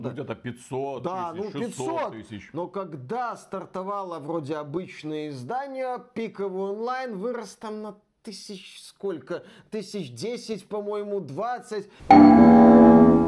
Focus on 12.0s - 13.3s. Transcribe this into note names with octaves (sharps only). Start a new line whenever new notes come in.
G2 E3 A#3 C#4 G5
E2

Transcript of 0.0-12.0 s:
Ну, где-то 500 да, тысяч, ну 500 тысяч. Но когда стартовало вроде обычное издание, пиковый онлайн вырос там на тысяч сколько? Тысяч десять, по-моему, двадцать.